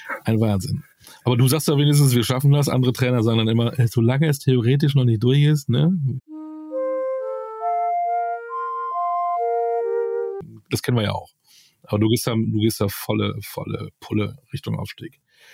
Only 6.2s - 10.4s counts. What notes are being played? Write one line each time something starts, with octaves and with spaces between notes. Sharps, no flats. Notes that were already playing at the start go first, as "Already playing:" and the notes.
D#4
C5
A4
F5
A#4
C6
F5
A#4
G4